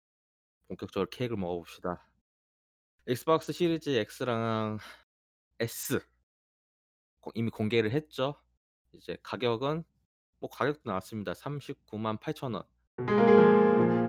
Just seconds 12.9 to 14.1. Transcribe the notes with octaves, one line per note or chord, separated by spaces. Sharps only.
B2
G#3 G#4
A#3 A#4
G#3 G#4
F3 F4
A#2 F3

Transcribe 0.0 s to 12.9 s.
본격적으로 케익을 먹어봅시다. 엑스박스 시리즈 X랑 S 고 이미 공개를 했죠. 이제 가격은 뭐 가격도 나왔습니다. 398,000 원.